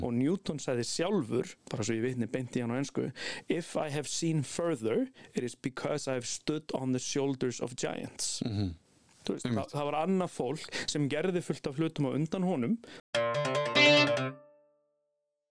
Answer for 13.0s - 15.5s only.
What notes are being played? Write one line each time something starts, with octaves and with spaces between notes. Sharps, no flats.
A#2
D3
C3
D3
A#2
C3 D4
D3
C3
A#2
C3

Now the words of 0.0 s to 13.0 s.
Og Newton sagði sjálfur, bara svo ég vitni beint í hann á ennsku, If I have seen further, it is because I have stood on the shoulders of giants. Mhm. Þú Veist, það, það var annað fólk sem gerði fullt af hlutum á undan honum